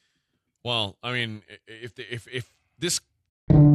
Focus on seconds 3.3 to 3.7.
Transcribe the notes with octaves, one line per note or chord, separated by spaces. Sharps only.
D#3
D3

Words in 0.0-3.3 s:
Well, I mean, if the, if if this